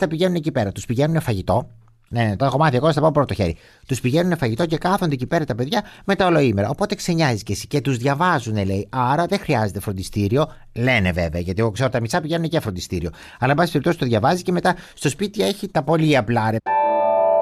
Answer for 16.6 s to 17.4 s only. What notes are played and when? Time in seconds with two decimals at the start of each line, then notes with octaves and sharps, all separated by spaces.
16.66 G3 G5 A5
16.83 A2
16.99 A2
17.16 G3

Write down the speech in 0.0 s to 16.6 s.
θα πηγαίνουν εκεί πέρα. Τους πηγαίνουν φαγητό, ναι, ναι, το έχω μάθει εγώ, θα πάω πρώτο χέρι. Τους πηγαίνουν φαγητό και κάθονται εκεί πέρα τα παιδιά με τα ολοήμερα. Οπότε ξενιάζεις και εσύ και τους διαβάζουν, λέει. Άρα δεν χρειάζεται φροντιστήριο. Λένε βέβαια, γιατί εγώ ξέρω τα μισά πηγαίνουν και φροντιστήριο. Αλλά εν πάση περιπτώσει το διαβάζει και μετά στο σπίτι έχει τα πολύ απλά, ρε